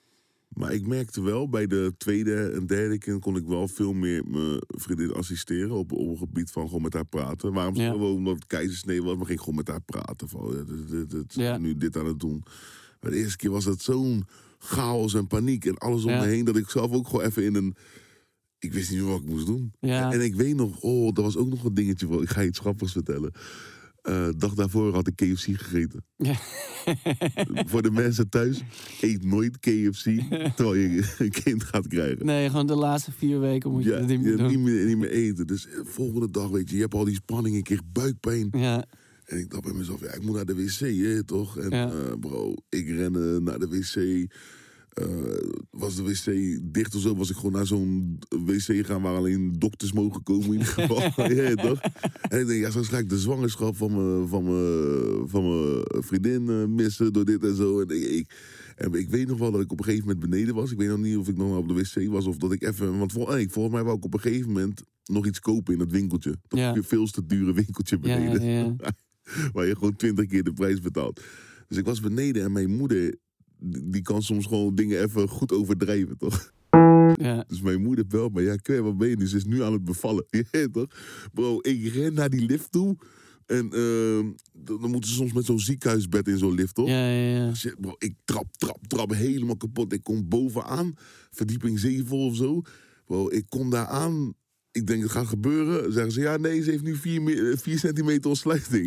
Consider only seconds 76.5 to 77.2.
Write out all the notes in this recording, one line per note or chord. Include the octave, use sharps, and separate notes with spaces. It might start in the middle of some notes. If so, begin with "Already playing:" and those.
E3